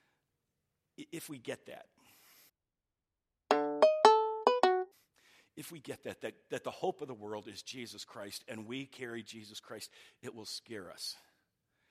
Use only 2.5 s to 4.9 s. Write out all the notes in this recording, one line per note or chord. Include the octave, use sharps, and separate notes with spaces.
D3
D#5
A4
B4
F#4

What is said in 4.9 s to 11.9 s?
if we get that, that, that the hope of the world is Jesus Christ and we carry Jesus Christ, it will scare us